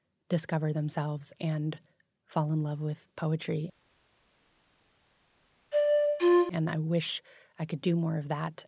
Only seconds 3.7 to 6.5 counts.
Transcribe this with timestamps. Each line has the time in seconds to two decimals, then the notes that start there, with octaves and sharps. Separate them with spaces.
5.73 D5
6.20 F4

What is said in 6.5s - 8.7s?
And I wish I could do more of that.